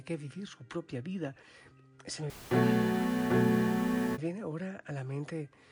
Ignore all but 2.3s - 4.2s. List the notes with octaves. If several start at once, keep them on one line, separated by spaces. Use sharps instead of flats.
B2 F#3 A3
B2 F#3 A3